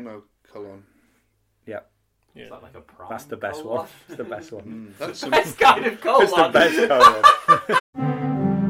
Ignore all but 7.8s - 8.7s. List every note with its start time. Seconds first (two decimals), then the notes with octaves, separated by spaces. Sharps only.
7.96 D3 B3 C4
8.32 F2 G3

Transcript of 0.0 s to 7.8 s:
Primo colon. Yeah, Is that like a prime that's the best colon? one. It's the best one. That's some, Best kind of colon. It's the best colon.